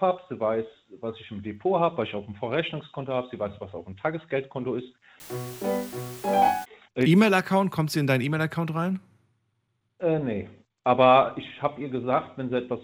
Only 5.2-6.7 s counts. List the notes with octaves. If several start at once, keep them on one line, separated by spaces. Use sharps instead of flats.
B2
G3 B3
B2
G3 B3 G#5
G5
F#5 G#5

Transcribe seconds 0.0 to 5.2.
habe, sie weiß, was ich im Depot habe, was ich auf dem Vorrechnungskonto habe, sie weiß, was auf dem Tagesgeldkonto ist.